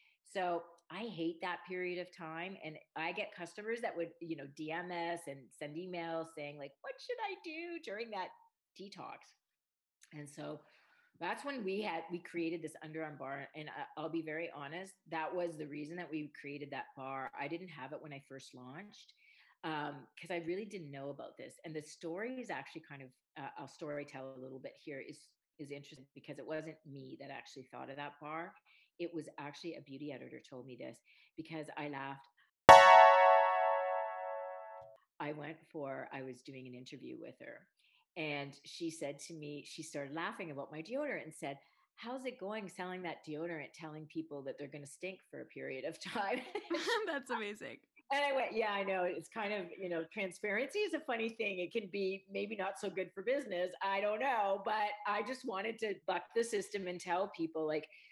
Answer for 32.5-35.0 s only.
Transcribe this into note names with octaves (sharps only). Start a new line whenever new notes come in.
C#5 E5 F#5 A5 A#5 C#6